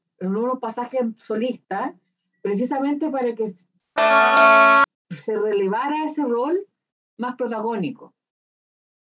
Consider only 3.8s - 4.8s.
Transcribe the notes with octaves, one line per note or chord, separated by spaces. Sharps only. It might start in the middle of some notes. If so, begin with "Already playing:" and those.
A3 D4
C#4
B3
C#4
A3